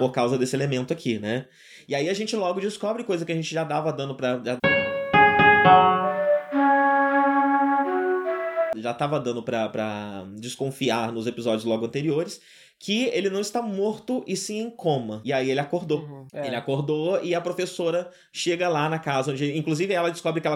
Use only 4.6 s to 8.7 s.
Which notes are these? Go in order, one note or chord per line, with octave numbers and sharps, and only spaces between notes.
C#5
G#4
G#4
F#3
D5
C#4
F#4
E5